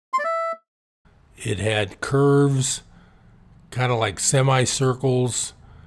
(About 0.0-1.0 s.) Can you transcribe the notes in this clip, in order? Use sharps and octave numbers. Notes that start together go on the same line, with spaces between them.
C6
D5
E5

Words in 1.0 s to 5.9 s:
It had curves, kind of like semicircles.